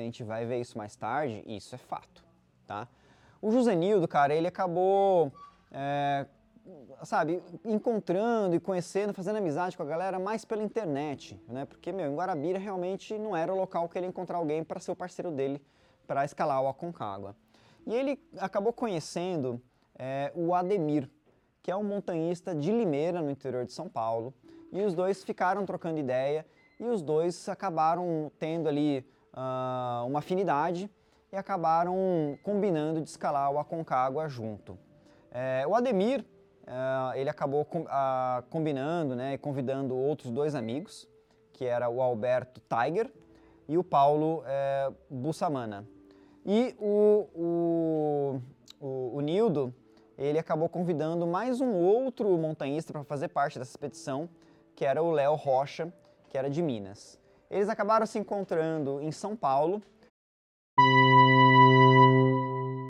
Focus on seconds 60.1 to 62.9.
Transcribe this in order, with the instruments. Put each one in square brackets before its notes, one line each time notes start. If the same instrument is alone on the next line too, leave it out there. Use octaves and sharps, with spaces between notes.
[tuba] C3 [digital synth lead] B5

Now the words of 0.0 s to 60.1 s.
gente vai ver isso mais tarde, isso é fato, tá? O Josenildo, cara, ele acabou, é, sabe, encontrando e conhecendo, fazendo amizade com a galera mais pela internet, né? Porque, meu, em Guarabira realmente não era o local que ele encontrar alguém para ser o parceiro dele para escalar o Aconcagua. E ele acabou conhecendo é, o Ademir, que é um montanhista de Limeira, no interior de São Paulo, e os dois ficaram trocando ideia e os dois acabaram tendo ali uh, uma afinidade e acabaram combinando de escalar o Aconcagua junto. É, o Ademir, é, ele acabou com, a, combinando né, e convidando outros dois amigos, que era o Alberto Tiger e o Paulo é, Bussamana. E o, o, o, o Nildo, ele acabou convidando mais um outro montanhista para fazer parte dessa expedição, que era o Léo Rocha, que era de Minas. Eles acabaram se encontrando em São Paulo